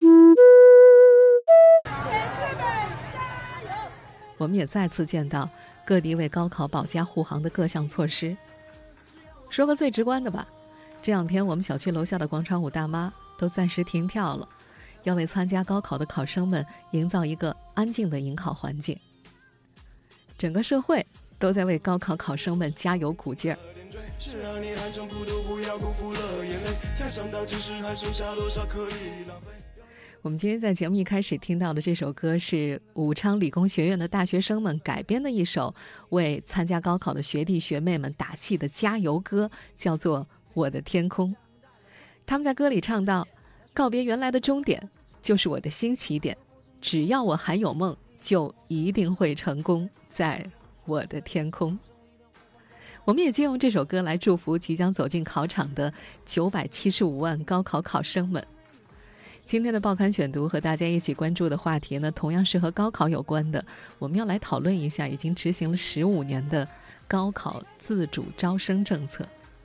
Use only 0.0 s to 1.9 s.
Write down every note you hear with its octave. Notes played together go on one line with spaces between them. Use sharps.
E4
B4
E5